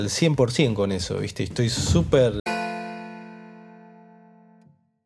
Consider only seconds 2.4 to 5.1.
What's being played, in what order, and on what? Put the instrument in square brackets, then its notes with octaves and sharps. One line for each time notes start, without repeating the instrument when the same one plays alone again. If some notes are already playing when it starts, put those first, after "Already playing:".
[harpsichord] F3 A3 F4 B4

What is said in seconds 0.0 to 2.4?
al 100% con eso, ¿viste? Estoy súper